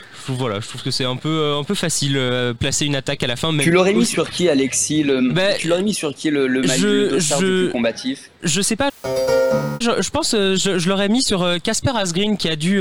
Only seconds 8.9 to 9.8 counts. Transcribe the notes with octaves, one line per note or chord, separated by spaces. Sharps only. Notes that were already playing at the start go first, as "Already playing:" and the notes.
C3
C5
C3 A#4
D2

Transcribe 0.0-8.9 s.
Trouve voilà, je trouve que c'est un peu euh, un peu facile euh, placer une attaque à la fin. même Tu l'aurais mis aussi- sur qui, Alexis le... Tu l'aurais mis sur qui le, le maillot je- de plus combatif Je sais pas,